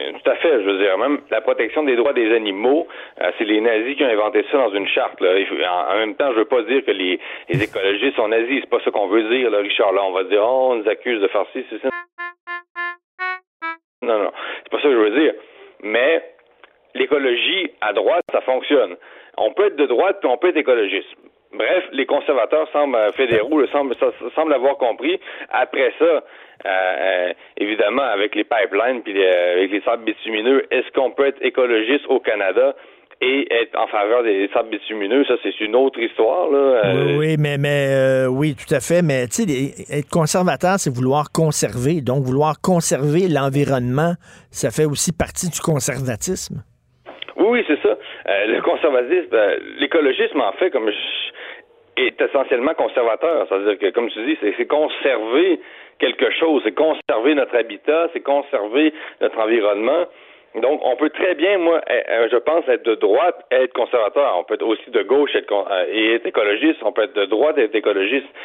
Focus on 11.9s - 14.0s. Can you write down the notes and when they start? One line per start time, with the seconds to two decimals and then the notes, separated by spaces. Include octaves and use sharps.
11.91 F4
12.19 F4
12.47 F4
12.76 F4
13.20 F#4
13.62 E4